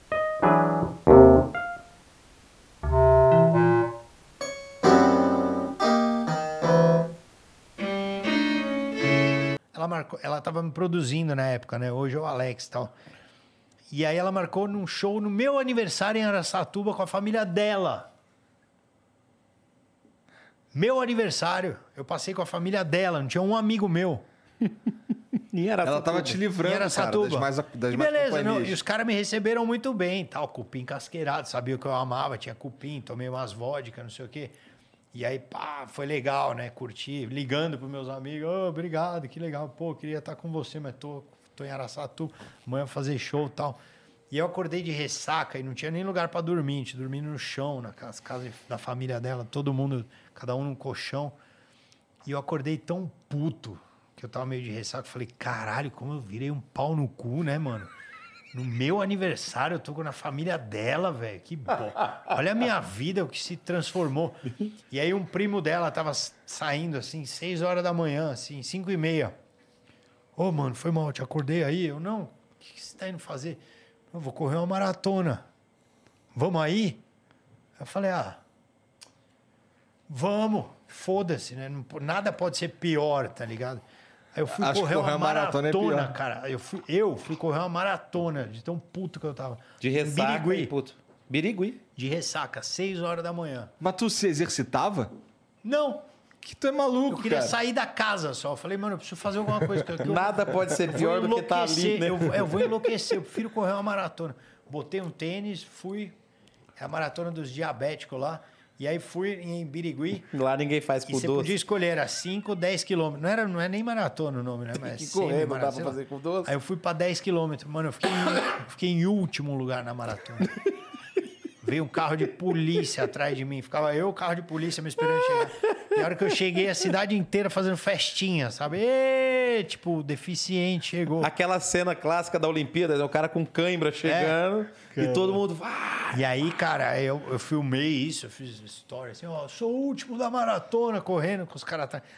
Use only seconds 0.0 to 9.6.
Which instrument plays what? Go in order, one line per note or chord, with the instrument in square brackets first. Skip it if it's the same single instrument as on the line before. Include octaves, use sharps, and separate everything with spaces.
[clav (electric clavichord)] D#5
E3 F#3 D4 G#4 B4
D#2 C3
F5
[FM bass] D2 [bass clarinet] C3
[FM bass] E3
[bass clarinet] A#2
[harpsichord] C#5
F#2 A2 D#3 G3 C4 F#4
A#3 D#4 G4
D#3
D2 E3
[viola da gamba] G3
A3 D4 D#4
C#4
C#3 E4 A4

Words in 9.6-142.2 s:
Ela marcou, ela tava me produzindo na época, né? Hoje é o Alex e tal. E aí ela marcou num show no meu aniversário em Araçatuba com a família dela. Meu aniversário, eu passei com a família dela, não tinha um amigo meu. Ela tava te E livrando, era cara, das mais, das e mais beleza, não, e os caras me receberam muito bem, tal, cupim casqueirado, sabia que eu amava, tinha cupim, tomei umas vodka, não sei o quê. E aí, pá, foi legal, né? Curti, ligando pros meus amigos, "Ô, obrigado, que legal, pô, queria estar com você, mas tô, tô em Araçatu, amanhã fazer show e tal. E eu acordei de ressaca e não tinha nem lugar pra dormir, a dormindo no chão, na casa, casa da família dela, todo mundo, cada um num colchão. E eu acordei tão puto que eu tava meio de ressaca. Falei, caralho, como eu virei um pau no cu, né, mano? No meu aniversário, eu tô na família dela, velho. Que bom. Olha a minha vida, o que se transformou. E aí, um primo dela tava saindo, assim, seis horas da manhã, assim, cinco e meia. Ô, mano, foi mal, te acordei aí? Eu, não, o que você tá indo fazer? Eu vou correr uma maratona. Vamos aí? Eu falei, ah, Vamos, foda-se, né? Nada pode ser pior, tá ligado? Aí eu fui Acho correr correr uma maratona maratona, é cara. Eu fui, eu fui correr uma maratona de tão puto que eu tava. De ressaca Birigui, puto. Birigui. de ressaca, 6 horas da manhã. Mas tu se exercitava? Não, Que tu é maluco, eu queria cara. sair da casa só. Eu falei, mano, eu preciso fazer alguma coisa. eu- que eu- Nada pode ser pior do que tá ali, né? Eu, eu vou enlouquecer, eu prefiro correr uma maratona. Botei um tênis, fui. É a maratona dos diabéticos lá. E aí fui em Birigui. Lá ninguém faz com você doce. podia escolher, era 5, 10 quilômetros. Não, era, não é nem maratona o nome, né? Mas que correr, não dá pra fazer com doce. Aí eu fui pra 10 quilômetros. Mano, eu fiquei, eu fiquei em último lugar na maratona. Veio um carro de polícia atrás de mim. Ficava eu, o carro de polícia, me esperando chegar. E a hora que eu cheguei, a cidade inteira fazendo festinha, sabe? Ê, tipo, deficiente chegou. Aquela cena clássica da Olimpíada, né? o cara com cãibra chegando e todo mundo. "Ah!" E aí, cara, eu, eu filmei isso, eu fiz story assim, ó, sou o último da maratona, correndo com os caras atrás.